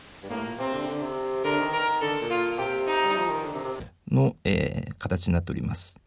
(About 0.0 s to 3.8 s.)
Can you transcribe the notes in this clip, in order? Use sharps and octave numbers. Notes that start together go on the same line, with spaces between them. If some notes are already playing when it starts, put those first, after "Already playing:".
G2
A2 A#3
A#2
C3 C4
D3
D3
C3
D3 A#4
D#3
A#4
D3 A4
A#2
F4
C3 G4
D#4
G3
F3
D#3
D3
C3
C3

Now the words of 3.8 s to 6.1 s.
の、はい、えー、形になっております。